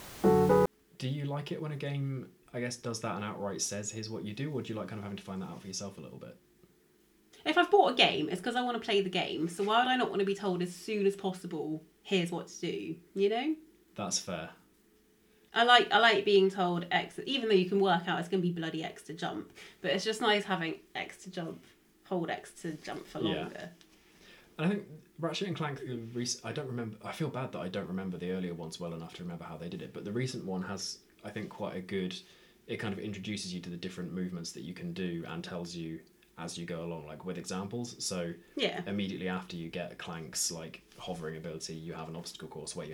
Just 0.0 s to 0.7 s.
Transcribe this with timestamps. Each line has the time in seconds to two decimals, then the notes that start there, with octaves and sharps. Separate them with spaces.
0.24 F#2 D3 F#4 A4
0.49 G#4 B4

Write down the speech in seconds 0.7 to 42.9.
do you like it when a game, I guess, does that and outright says, "Here's what you do," or do you like kind of having to find that out for yourself a little bit? If I've bought a game, it's because I want to play the game. So why would I not want to be told as soon as possible, here's what to do? You know? That's fair. I like I like being told X even though you can work out it's gonna be bloody X to jump. But it's just nice having X to jump, hold X to jump for longer. And I think Ratchet and Clank, the rec- I don't remember. I feel bad that I don't remember the earlier ones well enough to remember how they did it. But the recent one has, I think, quite a good it kind of introduces you to the different movements that you can do and tells you as you go along, like with examples. So Yeah. immediately after you get Clank's like hovering ability, you have an obstacle course where you